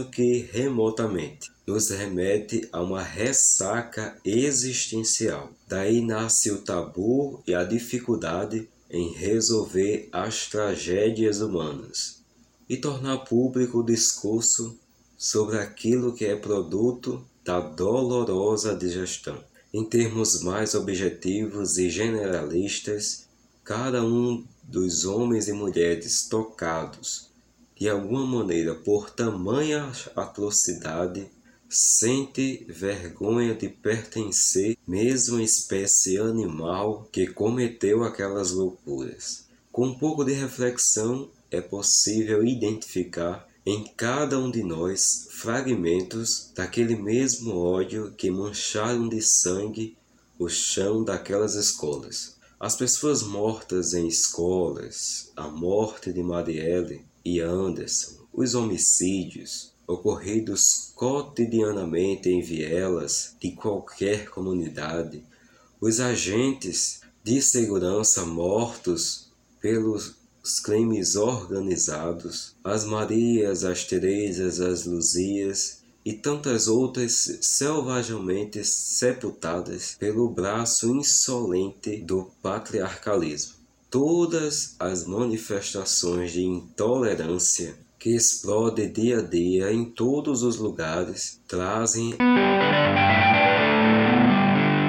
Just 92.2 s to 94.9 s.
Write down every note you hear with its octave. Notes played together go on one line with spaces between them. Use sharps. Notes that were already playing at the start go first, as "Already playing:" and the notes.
Already playing: B3
G3 G4
D3 B4
D5
G2
G5
A2 E5
G5
D4 G5
B4
A3 D5
A2
B3
G3
D3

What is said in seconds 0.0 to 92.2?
que remotamente, nos remete a uma ressaca existencial. Daí nasce o tabu e a dificuldade em resolver as tragédias humanas e tornar público o discurso sobre aquilo que é produto da dolorosa digestão. Em termos mais objetivos e generalistas, cada um dos homens e mulheres tocados de alguma maneira por tamanha atrocidade sente vergonha de pertencer mesmo à espécie animal que cometeu aquelas loucuras. Com um pouco de reflexão é possível identificar em cada um de nós fragmentos daquele mesmo ódio que mancharam de sangue o chão daquelas escolas. As pessoas mortas em escolas, a morte de Marielle e Anderson, os homicídios ocorridos cotidianamente em vielas de qualquer comunidade, os agentes de segurança mortos pelos os crimes organizados, as Marias, as Terezas, as Luzias e tantas outras selvagemente sepultadas pelo braço insolente do patriarcalismo. Todas as manifestações de intolerância que explode dia a dia em todos os lugares trazem